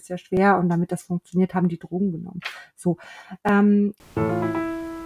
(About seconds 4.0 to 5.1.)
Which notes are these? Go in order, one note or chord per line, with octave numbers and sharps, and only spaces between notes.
A2 E3 A4
F4
E4
E4